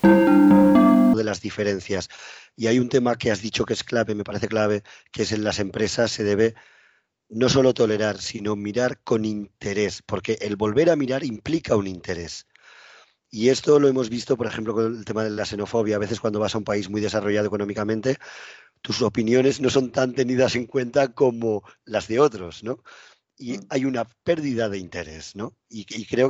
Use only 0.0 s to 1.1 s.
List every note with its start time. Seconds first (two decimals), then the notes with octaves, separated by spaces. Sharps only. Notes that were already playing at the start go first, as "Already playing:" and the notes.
0.04 G3 E4
0.27 D4
0.51 G3
0.75 B3